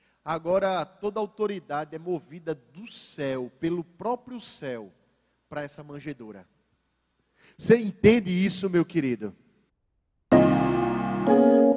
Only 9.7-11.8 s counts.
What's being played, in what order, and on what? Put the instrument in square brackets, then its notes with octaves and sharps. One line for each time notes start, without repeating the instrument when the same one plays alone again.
[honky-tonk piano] C2 A#2 D#3 [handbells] C4 D#5
[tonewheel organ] A#3 C#4 [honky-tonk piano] B3 G#4 A#4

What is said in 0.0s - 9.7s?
Agora, toda autoridade é movida do céu, pelo próprio céu, para essa manjedoura. Você entende isso, meu querido?